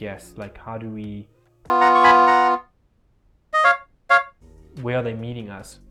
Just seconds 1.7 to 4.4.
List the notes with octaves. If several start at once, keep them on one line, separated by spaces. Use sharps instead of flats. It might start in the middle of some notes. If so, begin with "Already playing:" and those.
Already playing: B3 F4
F#5 A#5
C#6
G#5 B5
F#5 A#5
D#5
C#5 F5
C#5 F5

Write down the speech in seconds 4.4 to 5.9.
where are they meeting us?